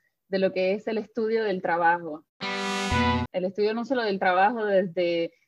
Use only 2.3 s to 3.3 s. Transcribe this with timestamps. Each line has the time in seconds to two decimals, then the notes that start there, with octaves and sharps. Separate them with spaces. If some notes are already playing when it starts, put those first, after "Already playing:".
2.42 G3 B3
2.91 F2 B2 A#3 B4